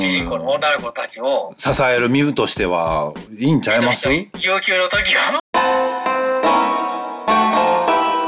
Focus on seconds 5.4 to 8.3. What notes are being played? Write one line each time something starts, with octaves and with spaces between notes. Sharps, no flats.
C4 B4 F#5 A5
C4
B3 C#4 D#4 E4 A#4
A3 F#4 G5
F3 A#3 D#4
E4 G4 B4